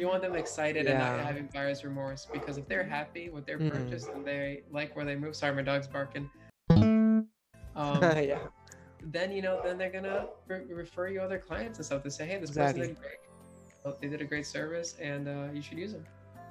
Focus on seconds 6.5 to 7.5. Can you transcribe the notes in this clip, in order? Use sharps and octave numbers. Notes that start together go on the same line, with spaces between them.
E3
G#2
A3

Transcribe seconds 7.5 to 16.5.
Um, yeah. then you know, then they're gonna re- refer you other clients and stuff to say, hey, this Exactly. person did great. Well, They did a great service, and uh, you should use them.